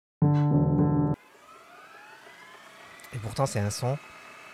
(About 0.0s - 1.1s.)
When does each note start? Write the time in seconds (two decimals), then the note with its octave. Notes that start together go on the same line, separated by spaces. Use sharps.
0.22 D3
0.51 E1
0.79 D3